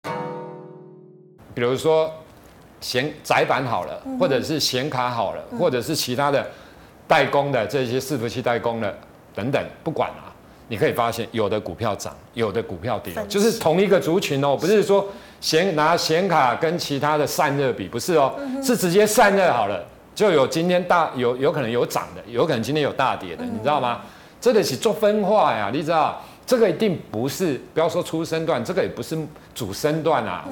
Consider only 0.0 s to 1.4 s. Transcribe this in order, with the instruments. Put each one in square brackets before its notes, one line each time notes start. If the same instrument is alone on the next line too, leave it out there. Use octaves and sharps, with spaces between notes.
[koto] D3 E3 F#3 G#3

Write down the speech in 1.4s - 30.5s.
比如说显窄板好了，或者是显卡好了，或者是其他的代工的这些伺服器代工的等等，不管啊，你可以发现有的股票涨，有的股票跌，就是同一个族群哦，不是说。显拿显卡跟其他的散热比不是哦，是直接散热好了，就有今天大有有可能有涨的，有可能今天有大跌的，你知道吗？这个是做分化呀，你知道？这个一定不是，不要说出身段，这个也不是主身段啊。